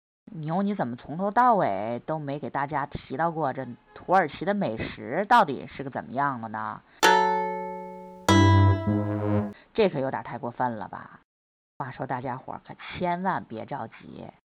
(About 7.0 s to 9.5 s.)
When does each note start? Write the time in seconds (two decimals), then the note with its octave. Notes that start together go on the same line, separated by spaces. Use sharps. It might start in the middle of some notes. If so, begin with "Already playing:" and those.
7.03 F#3 A4
8.28 G2 E4
8.87 G#2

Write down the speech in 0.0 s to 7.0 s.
牛你怎么从头到尾都没给大家提到过这土耳其的美食到底是个怎么样的呢？